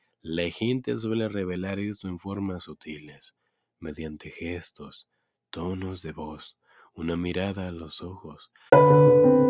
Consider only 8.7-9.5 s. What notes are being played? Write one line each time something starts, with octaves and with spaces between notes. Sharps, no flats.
D3 B4
D3
D3
C4